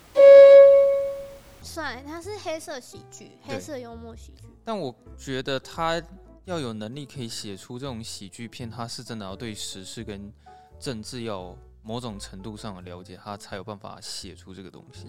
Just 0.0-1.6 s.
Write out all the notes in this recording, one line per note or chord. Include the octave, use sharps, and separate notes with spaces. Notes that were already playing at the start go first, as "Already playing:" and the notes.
C#5